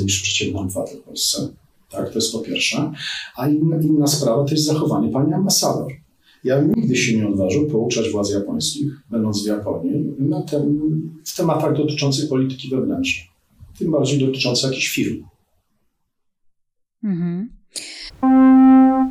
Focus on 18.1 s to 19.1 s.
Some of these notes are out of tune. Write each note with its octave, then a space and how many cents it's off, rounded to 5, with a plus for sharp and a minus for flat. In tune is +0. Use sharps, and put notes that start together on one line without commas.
C4 +5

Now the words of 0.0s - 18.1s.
niż przeciętny obywatel w Polsce. Tak, to jest po pierwsze. A inna, inna sprawa to jest zachowanie pani ambasador. Ja nigdy się nie odważył pouczać władz japońskich, będąc w Japonii, na tem, w tematach dotyczących polityki wewnętrznej. Tym bardziej dotyczących jakichś firm. Mhm.